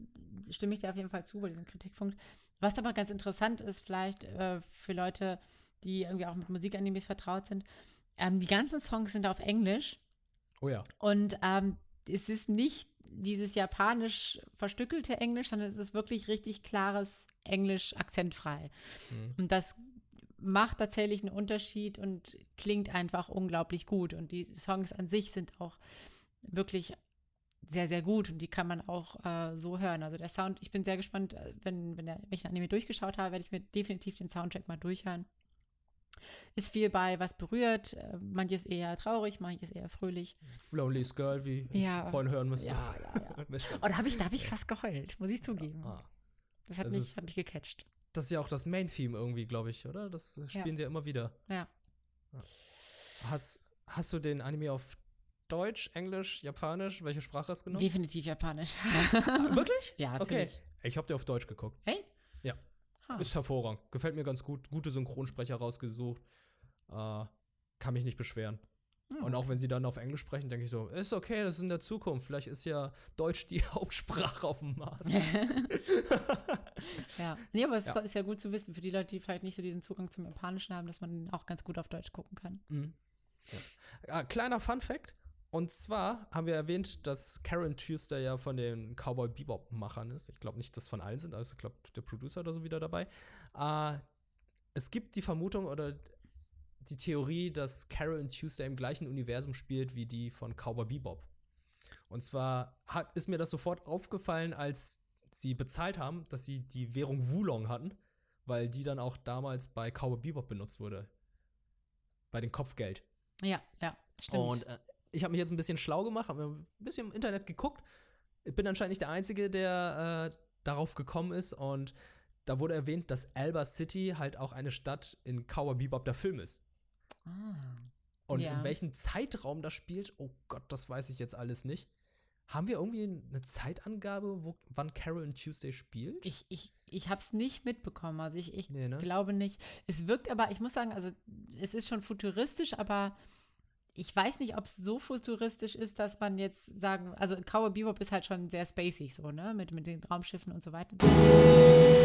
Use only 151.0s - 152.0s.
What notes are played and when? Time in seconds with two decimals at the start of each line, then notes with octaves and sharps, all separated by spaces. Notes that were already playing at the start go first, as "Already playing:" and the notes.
151.02 D#2 C#3 E3 G#3 B3
151.18 B3
151.32 B3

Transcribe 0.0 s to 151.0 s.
stimme ich dir auf jeden Fall zu bei diesem Kritikpunkt. Was aber ganz interessant ist, vielleicht äh, für Leute, die irgendwie auch mit Musikanimes vertraut sind, ähm, die ganzen Songs sind auf Englisch. Oh ja. Und ähm, es ist nicht dieses japanisch verstückelte Englisch, sondern es ist wirklich richtig klares Englisch akzentfrei. Mhm. Und das macht tatsächlich einen Unterschied und klingt einfach unglaublich gut. Und die Songs an sich sind auch wirklich sehr, sehr gut und die kann man auch äh, so hören. Also der Sound, ich bin sehr gespannt, äh, wenn, wenn, der, wenn ich ein Anime durchgeschaut habe, werde ich mir definitiv den Soundtrack mal durchhören. Ist viel bei, was berührt, äh, manches eher traurig, manches eher fröhlich. Lonely's Girl, wie ja, ich vorhin hören müsste. Ja, ja, ja. Und oh, da habe ich, hab ich fast geheult, muss ich zugeben. Ah. Das hat, das mich, ist, hat mich gecatcht. Das ist ja auch das Main-Theme irgendwie, glaube ich, oder? Das spielen sie ja immer wieder. Ja. Hast, hast du den Anime auf Deutsch, Englisch, Japanisch? Welche Sprache hast du genommen? Definitiv Japanisch. Wirklich? Ja, natürlich. Okay. Ich habe dir auf Deutsch geguckt. Hey? Ah. Ist hervorragend. Gefällt mir ganz gut. Gute Synchronsprecher rausgesucht. Äh, kann mich nicht beschweren. Mhm. Und auch wenn sie dann auf Englisch sprechen, denke ich so, ist okay, das ist in der Zukunft. Vielleicht ist ja Deutsch die Hauptsprache auf dem Mars. ja, nee, aber es ja. ist ja gut zu wissen für die Leute, die vielleicht nicht so diesen Zugang zum Japanischen haben, dass man auch ganz gut auf Deutsch gucken kann. Mhm. Ja. kleiner Fun Fact. Und zwar haben wir erwähnt, dass Karen Tuesday ja von den Cowboy Bebop-Machern ist. Ich glaube nicht, dass von allen sind, also ich glaube, der Producer oder so wieder dabei. Äh, es gibt die Vermutung oder die Theorie, dass Carol und Tuesday im gleichen Universum spielt wie die von Cowboy Bebop. Und zwar hat, ist mir das sofort aufgefallen, als sie bezahlt haben, dass sie die Währung Wulong hatten, weil die dann auch damals bei Cowboy Bebop benutzt wurde. Bei dem Kopfgeld. Ja, ja, stimmt. Und äh, ich habe mich jetzt ein bisschen schlau gemacht, habe mir ein bisschen im Internet geguckt. Ich bin anscheinend nicht der Einzige, der äh, darauf gekommen ist und da wurde erwähnt, dass Alba City halt auch eine Stadt in Cowboy Bebop der Film ist. Ah. Und ja. in welchem Zeitraum das spielt, oh Gott, das weiß ich jetzt alles nicht. Haben wir irgendwie eine Zeitangabe, wo, wann Carol and Tuesday spielt? Ich, ich, ich habe es nicht mitbekommen. Also ich, ich nee, ne? glaube nicht. Es wirkt aber, ich muss sagen, also es ist schon futuristisch, aber ich weiß nicht, ob es so futuristisch ist, dass man jetzt sagen, also Cowboy Bebop ist halt schon sehr spacig so, ne, mit, mit den Raumschiffen und so weiter und